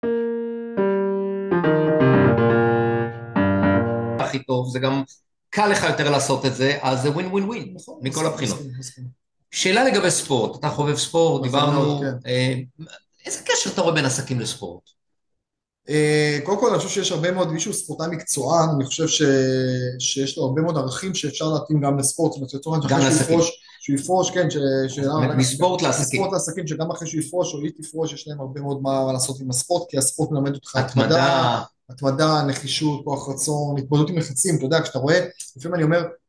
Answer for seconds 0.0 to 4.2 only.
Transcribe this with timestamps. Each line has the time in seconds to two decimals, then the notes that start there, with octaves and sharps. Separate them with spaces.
0.03 A#3
0.77 G3
1.51 F3
1.64 D#3
1.87 D#3
2.00 C3
2.13 G2
2.24 A#2
2.37 A#2
2.50 A#2
3.36 G2
3.63 G2
3.74 A#2